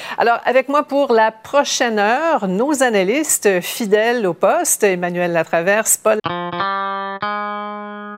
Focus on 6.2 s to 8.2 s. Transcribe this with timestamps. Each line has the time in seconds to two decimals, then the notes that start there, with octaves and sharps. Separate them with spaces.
6.26 E3
6.29 F3
6.53 F3
6.60 G3
7.22 G#3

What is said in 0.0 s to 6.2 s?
Alors, avec moi pour la prochaine heure, nos analystes fidèles au poste, Emmanuel Latraverse, Paul